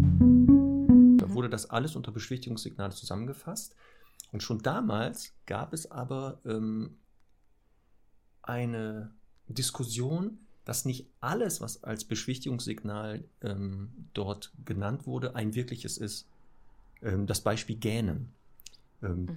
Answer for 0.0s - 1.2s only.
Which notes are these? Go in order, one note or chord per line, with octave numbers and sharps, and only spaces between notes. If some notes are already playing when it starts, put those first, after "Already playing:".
Already playing: F1 F2 C#3
B3
C#4
B3